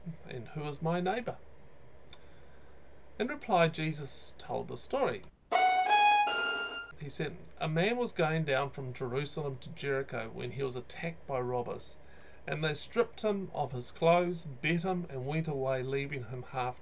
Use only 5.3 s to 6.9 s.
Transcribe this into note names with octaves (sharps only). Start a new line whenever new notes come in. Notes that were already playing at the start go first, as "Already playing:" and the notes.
F#5
G#5
F6